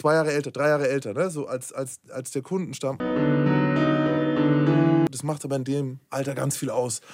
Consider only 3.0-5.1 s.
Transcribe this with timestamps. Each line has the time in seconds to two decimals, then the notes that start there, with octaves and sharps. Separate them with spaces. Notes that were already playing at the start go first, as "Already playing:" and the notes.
Already playing: F#3 B3 D#4
3.16 D3
3.46 F#3
3.76 D#4
4.06 B3
4.36 D3
4.66 E3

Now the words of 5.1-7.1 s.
Das macht aber in dem Alter ganz viel aus.